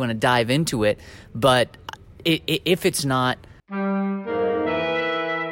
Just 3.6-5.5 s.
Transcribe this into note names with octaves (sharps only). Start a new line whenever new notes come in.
G3
F2 G#2 D#3 A#3
E3 A#4 B4 E5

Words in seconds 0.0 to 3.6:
you want to dive into it, but if it's not